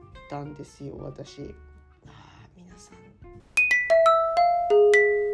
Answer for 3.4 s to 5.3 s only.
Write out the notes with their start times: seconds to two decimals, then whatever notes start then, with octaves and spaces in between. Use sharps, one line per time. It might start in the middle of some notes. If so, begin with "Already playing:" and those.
3.57 D#7
3.71 B6
3.90 E5
4.06 E6
4.37 F5
4.70 G#4
4.94 B6